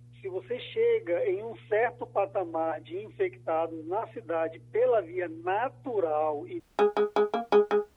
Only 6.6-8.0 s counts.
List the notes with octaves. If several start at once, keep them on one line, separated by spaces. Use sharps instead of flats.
G#3
G#3
G#3
A#3
G#3
G#3